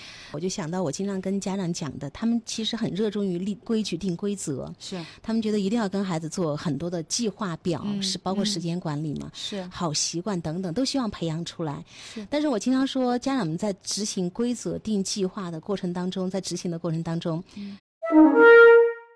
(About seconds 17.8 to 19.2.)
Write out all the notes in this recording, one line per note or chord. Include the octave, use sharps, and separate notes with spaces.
E5
D#4
C#4
A#4